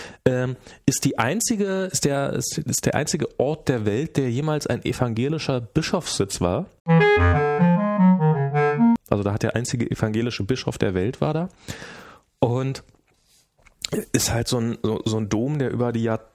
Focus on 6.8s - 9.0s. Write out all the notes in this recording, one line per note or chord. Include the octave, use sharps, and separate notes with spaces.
E3
G#4
F2
D3
F3
G#3
F#3
D#3
C#3
D3
A#3